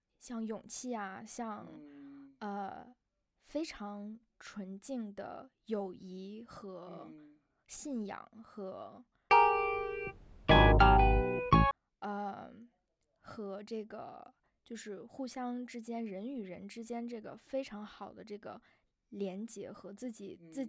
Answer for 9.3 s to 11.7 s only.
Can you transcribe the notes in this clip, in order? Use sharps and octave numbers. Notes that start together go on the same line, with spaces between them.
G4 G#4 A#4
G#1 C#2 F#2 D#3 D4 B4 G#5
B1 F#3 G4 F6
B4
A1 C#5 G#5 C#6